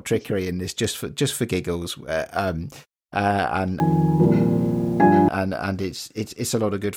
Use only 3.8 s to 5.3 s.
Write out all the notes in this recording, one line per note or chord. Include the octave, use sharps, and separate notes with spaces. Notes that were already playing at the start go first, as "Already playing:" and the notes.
Already playing: F2 D#3 G#5
C2 A#2 F3
G2 F3 G#5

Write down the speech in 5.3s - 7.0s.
and and it's it's it's a lot of good